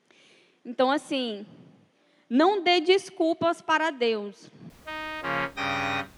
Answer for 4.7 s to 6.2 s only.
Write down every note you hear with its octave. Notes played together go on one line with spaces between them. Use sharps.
D#4
C#3 F3 A#3 C#4
G2 C#3 G5 D#6 A#6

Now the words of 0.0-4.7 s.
Então, assim, não dê desculpas para Deus,